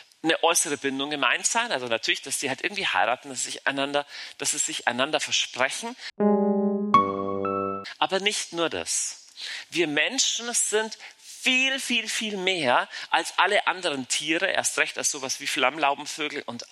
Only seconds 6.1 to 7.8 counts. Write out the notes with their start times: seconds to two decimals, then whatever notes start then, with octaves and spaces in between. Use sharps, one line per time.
6.20 G3 G#3
6.94 G2 C#6
7.45 E6